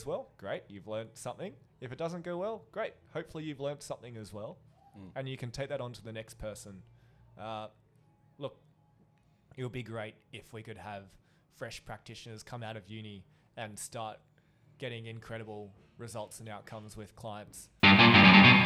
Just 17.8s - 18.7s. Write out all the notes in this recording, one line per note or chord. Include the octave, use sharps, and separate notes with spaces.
G2
A#2
G2
F#2
G2
B2